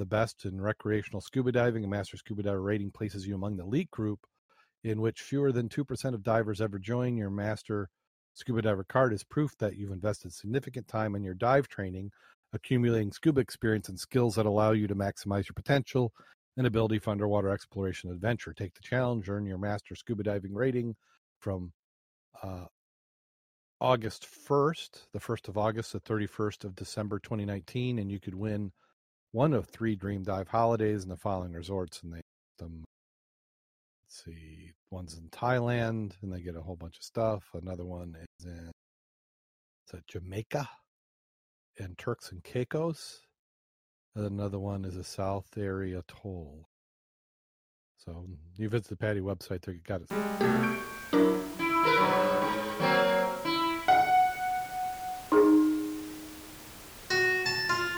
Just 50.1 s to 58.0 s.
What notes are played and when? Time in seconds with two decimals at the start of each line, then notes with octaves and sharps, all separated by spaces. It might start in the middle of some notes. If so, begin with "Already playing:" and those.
50.11 G3 G#3
50.41 C2 B2 A3 G4 G#6
50.63 C#6 G6 D7
51.13 F#3 D4 E4 A#4
51.59 E4
51.83 E4 A#4 B4
51.98 G2 B2 F#3
52.42 G#2
52.79 F#3 A#3 C4
53.45 E4
53.88 F#5
55.32 D#4 G#4
57.10 F#4
57.46 A5
57.69 F4